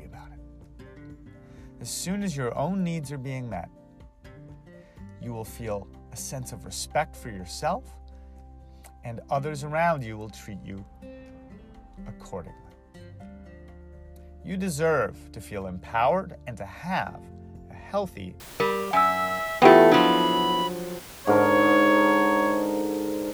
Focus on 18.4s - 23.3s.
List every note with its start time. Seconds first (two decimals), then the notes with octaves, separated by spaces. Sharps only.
18.60 G3 A#4
18.93 F#2 E5 G#5 E6
19.62 E2 A3 B3 E4 F4 G4 G5
19.92 F3 F#3 D4 B5
21.27 G#2 D3 A#4 C#5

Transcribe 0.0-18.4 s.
about it as soon as your own needs are being met, you will feel a sense of respect for yourself, and others around you will treat you accordingly. You deserve to feel empowered and to have a healthy,